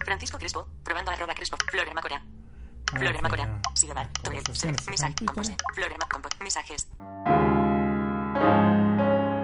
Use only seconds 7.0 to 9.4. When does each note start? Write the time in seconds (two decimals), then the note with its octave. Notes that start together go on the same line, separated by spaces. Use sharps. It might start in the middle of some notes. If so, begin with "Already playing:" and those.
Already playing: G2
7.26 D#2 C#3 G#3 F4
8.35 C#4
8.41 G#2 F3 G#3 D#4
8.99 C#4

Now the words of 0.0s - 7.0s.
Francisco Crespo. Probando arroba Crespo. Flore Macora. Flore sí, Macora. no. Sigue bar. Tweet. Conversaciones Selec- están en Mensaje. Twitter. Compose. Flore Ma- compo- Mensajes.